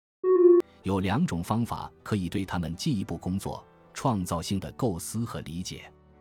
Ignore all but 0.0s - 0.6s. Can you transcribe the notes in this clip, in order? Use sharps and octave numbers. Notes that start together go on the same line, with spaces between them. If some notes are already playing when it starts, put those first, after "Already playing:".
F#4
F4